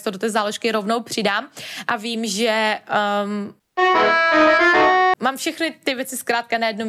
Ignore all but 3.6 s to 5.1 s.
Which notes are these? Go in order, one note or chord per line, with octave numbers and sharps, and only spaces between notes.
F#4
G#3 B3 E4
D#4
E4
F4
A3 D#4 F#4